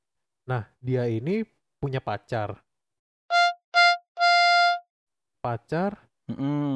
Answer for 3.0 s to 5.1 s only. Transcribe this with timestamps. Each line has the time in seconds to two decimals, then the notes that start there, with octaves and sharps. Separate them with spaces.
3.33 F5
3.76 F5
4.20 F5